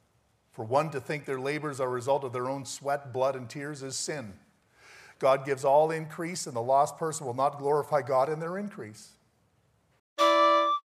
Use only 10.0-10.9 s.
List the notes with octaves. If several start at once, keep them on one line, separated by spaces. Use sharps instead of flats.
E4 D5 D6